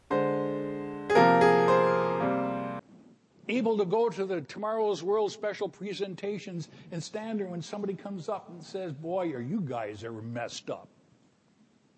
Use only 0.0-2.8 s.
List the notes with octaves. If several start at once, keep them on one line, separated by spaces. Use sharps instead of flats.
D3 G#3 C5
G#4
C3 F3 A#3 A#4
G#4
C5
C3 G3 A#3